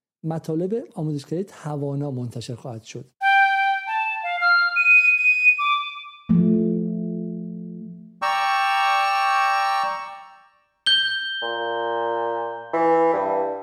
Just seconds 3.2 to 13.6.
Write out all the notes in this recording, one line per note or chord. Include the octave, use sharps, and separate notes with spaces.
G5
A5
F5
F6
D#7
D#7
D6
F3 A3
D5 G5 A#5 C#6 E6
G6 G7
A#2
E3
G2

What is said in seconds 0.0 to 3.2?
مطالب آموزشگری توانا منتشر خواهد شد.